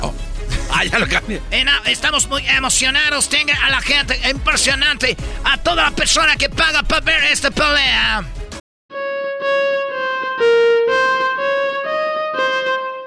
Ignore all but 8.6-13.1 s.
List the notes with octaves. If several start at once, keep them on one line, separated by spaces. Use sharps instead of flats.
C#5
C#5
C5
A#4
C5
C#5
D#5
C5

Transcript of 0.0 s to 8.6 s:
Oh. Ah, ya lo cambié. En- estamos muy emocionados. Tenga a la gente impresionante. A toda la persona que paga para ver esta pelea.